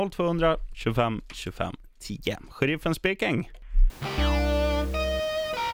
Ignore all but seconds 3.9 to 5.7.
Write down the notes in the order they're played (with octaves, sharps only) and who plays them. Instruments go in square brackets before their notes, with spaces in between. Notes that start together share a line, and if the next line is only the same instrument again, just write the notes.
[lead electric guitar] C#2 G4
[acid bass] C2 [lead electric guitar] D4
[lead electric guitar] D#5
B4 A#5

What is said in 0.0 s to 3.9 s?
0200 25 25 10. Sheriffen speaking.